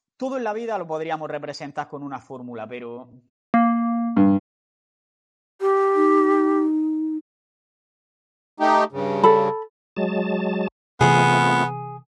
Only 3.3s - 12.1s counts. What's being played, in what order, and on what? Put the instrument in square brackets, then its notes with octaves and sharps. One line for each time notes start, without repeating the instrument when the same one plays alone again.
[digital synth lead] A#3
[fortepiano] G2
[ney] G4
[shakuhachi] D#4
[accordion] A3 D#4 G4
G2 C#3
[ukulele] A4 B5
[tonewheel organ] F#3 G#3 A5
[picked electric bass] C3 E3 [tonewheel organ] A3 C4 F4 [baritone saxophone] B3 [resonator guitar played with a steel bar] G#4